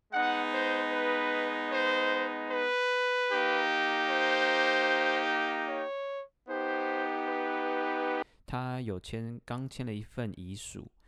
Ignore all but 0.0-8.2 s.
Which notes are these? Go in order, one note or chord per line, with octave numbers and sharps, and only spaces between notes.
G#3 B3 D#4 F#5
C5
B4
C5
B4
A#3 D#4 G4
C5
C#5
B3 D#4 G4 C5
B4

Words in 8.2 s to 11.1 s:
他有签刚签了一份遗属，